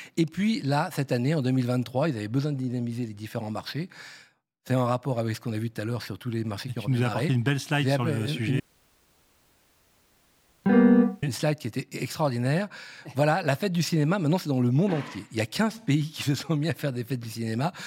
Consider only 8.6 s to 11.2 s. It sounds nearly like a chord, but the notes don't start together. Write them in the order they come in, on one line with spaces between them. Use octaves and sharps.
G3 B3 A#3